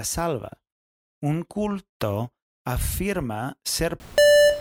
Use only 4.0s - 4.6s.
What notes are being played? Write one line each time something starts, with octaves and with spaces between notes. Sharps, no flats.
D5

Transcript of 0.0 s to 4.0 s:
salva. Un culto afirma ser